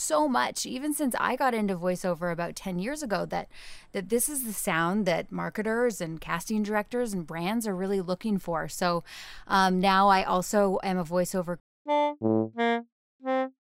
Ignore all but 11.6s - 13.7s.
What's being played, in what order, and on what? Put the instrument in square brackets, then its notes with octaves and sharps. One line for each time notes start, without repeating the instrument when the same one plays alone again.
[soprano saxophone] D4
[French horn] A2
[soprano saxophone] A#3
C4